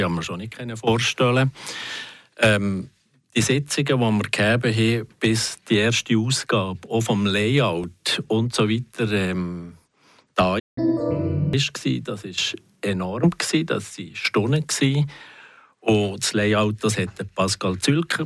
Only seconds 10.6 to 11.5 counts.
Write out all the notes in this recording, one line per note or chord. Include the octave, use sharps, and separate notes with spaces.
B2 C4 D#4 E4
D4 A#4 B4 D5
F#2 D3 E3 F#3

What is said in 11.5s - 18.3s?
das war enorm, gewesen, das waren Stunden. Gewesen. Und das Layout das hat Pascal Zülker